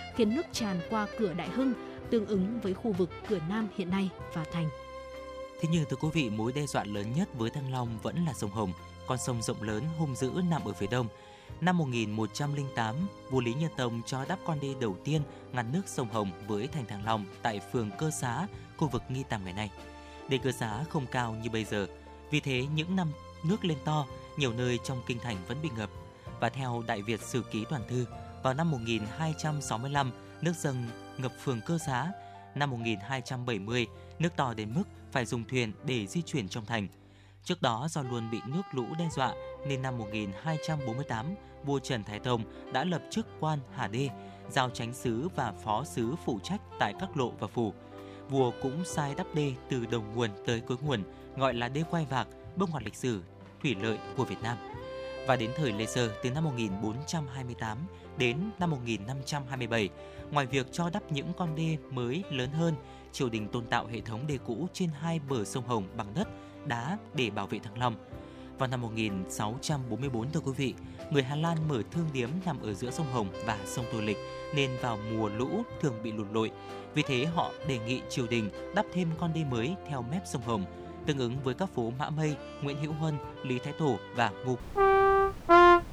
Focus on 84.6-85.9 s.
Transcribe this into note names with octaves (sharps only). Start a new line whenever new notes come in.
G4
F4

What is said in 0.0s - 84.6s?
khiến nước tràn qua cửa Đại Hưng, tương ứng với khu vực cửa Nam hiện nay và thành. Thế nhưng thưa quý vị, mối đe dọa lớn nhất với Thăng Long vẫn là sông Hồng, con sông rộng lớn hung dữ nằm ở phía đông. Năm 1108, vua Lý Nhân Tông cho đắp con đê đầu tiên ngăn nước sông Hồng với thành Thăng Long tại phường Cơ Xá, khu vực Nghi Tàm ngày nay. Đề Cơ Xá không cao như bây giờ, vì thế những năm nước lên to, nhiều nơi trong kinh thành vẫn bị ngập. Và theo Đại Việt Sử Ký Toàn Thư, vào năm 1265, nước dâng ngập phường Cơ Xá. Năm 1270, nước to đến mức phải dùng thuyền để di chuyển trong thành. Trước đó do luôn bị nước lũ đe dọa nên năm 1248, vua Trần Thái Tông đã lập chức quan Hà Đê, giao tránh sứ và phó sứ phụ trách tại các lộ và phủ. Vua cũng sai đắp đê từ đầu nguồn tới cuối nguồn, gọi là đê quay vạc, bước ngoặt lịch sử thủy lợi của Việt Nam. Và đến thời Lê Sơ từ năm 1428 đến năm 1527, ngoài việc cho đắp những con đê mới lớn hơn, triều đình tôn tạo hệ thống đê cũ trên hai bờ sông Hồng bằng đất, đá để bảo vệ Thăng Long. Vào năm 1644 thưa quý vị, người Hà Lan mở thương điếm nằm ở giữa sông Hồng và sông Tô Lịch nên vào mùa lũ thường bị lụt lội. Vì thế họ đề nghị triều đình đắp thêm con đê mới theo mép sông Hồng, tương ứng với các phố Mã Mây, Nguyễn Hữu Huân, Lý Thái Tổ và Ngô